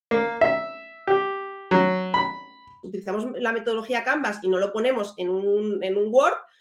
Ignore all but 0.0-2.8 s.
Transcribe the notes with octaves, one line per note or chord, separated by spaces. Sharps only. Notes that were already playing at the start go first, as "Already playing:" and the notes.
A#3
E5
G4
F#3
B5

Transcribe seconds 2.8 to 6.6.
Utilizamos la metodología Canvas y no lo ponemos en un, Word